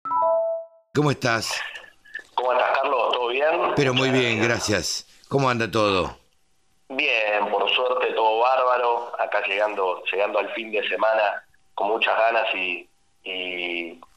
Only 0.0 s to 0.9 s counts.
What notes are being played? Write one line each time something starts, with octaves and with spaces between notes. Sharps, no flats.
E6
B5
A5
E5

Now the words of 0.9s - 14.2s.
¿Cómo estás? ¿Cómo estás, Carlos? ¿Todo bien? Pero muy bien, gracias. ¿Cómo anda todo? Bien, por suerte todo bárbaro. Acá llegando, llegando al fin de semana con muchas ganas y, y,